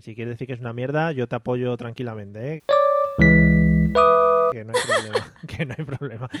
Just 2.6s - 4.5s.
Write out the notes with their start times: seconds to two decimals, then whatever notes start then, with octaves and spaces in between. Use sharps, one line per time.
2.69 C#5 D5 D6
3.18 C#2 E3 G#3 B6
3.95 B4 E5 D6 D#6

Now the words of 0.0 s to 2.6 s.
Si quieres decir que es una mierda, yo te apoyo tranquilamente, ¿eh?